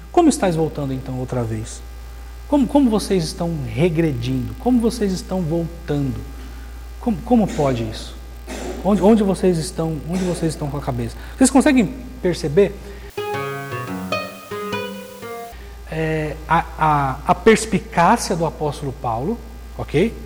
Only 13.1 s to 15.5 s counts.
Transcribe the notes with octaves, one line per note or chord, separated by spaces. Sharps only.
G#4
C#3
B2
F#2
D#5
G#3
B4
A#3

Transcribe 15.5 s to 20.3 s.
é, a, a, a, perspicácia do apóstolo Paulo, ok?